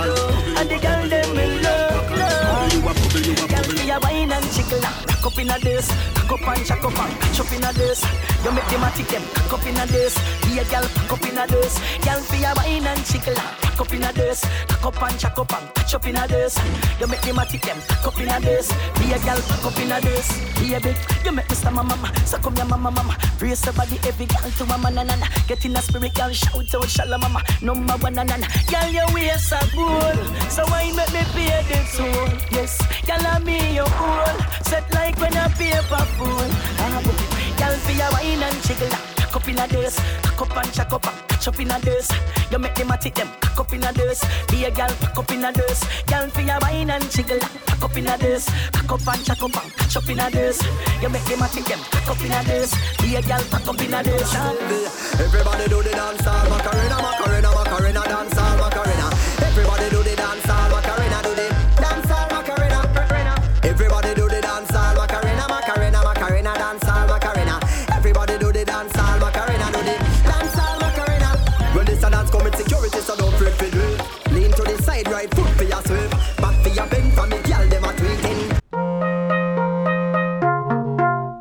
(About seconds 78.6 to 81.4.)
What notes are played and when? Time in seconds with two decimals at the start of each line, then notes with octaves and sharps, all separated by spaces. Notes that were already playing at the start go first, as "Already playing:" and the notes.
78.73 F3 A#4
79.01 D#5
79.30 D#5
79.57 A#4
79.86 D#5
80.14 D#5
80.42 C#3 F4
80.63 C#3
80.70 A#3
80.84 C#3
80.99 F4
81.06 C3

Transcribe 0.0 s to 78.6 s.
and the girl them in love, love. Girl, be a wine and jiggle Cock up in a this, cock up and jack up and catch up in a this. You make them a tick them, cock up in a this. Be a girl, cock up in a this. Girl, be a wine and jiggle Cock up in a this, cock up and jack up and catch up in a this. You make them a tick them, cock up in a this. Be a girl, cock up in a this. Be a big, you make me stammer mama, so come your mama mama. Brace your body, every girl to mama na na na. Get in a spirit, girl, shout out shalom mama. Number one na. Girl, your waist a gold, so wine make me pay the toll. Yes, girl, I me your own. Set like when a paper fool. Ah, Girl, be a wine and jiggle. Cock up in a dance. Cock up and shack up and catch up in a dance. You make them a tick them, cock up in a dance. Be a gal, cock up in a dance. Gal for your wine and jiggle, cock up in a dance. Cock up and shack up and catch up in a dance. You make them a tick them, cock up in a dance. Be a gal, cock up in a dance. Everybody do the dance hall Macarena, Macarena, Macarena, dance hall Macarena. Everybody do the dance hall Macarena, security, so don't flip do it. Lean to the side, right foot for your sweep. Back for your bend, from the girl them a tweaking.